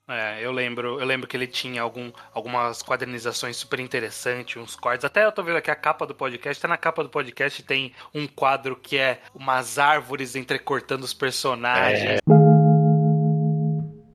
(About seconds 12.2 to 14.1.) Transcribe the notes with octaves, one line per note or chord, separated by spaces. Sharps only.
D#3 A3 G#4 F5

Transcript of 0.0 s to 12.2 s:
É, eu lembro, eu lembro que ele tinha algum, algumas quadrinizações super interessantes, uns cortes. Até eu tô vendo aqui a capa do podcast. Até na capa do podcast tem um quadro que é umas árvores entrecortando os personagens.